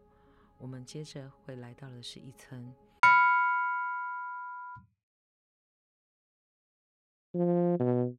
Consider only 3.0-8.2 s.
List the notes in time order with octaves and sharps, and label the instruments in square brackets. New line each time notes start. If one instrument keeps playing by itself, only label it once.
[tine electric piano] B5 F6 C#7
[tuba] F3
B2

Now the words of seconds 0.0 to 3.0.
我们接着会来到的是一层